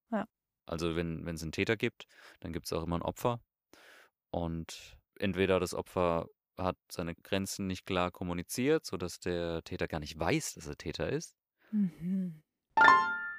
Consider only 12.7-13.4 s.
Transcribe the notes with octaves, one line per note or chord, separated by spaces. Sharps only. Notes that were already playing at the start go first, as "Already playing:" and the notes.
A5 C6 F6 A6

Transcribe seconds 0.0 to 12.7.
Ja. Also wenn wenn es einen Täter gibt, dann gibt es auch immer ein Opfer. Und entweder das Opfer hat seine Grenzen nicht klar kommuniziert, sodass der Täter gar nicht weiß, dass er Täter ist. Mhm.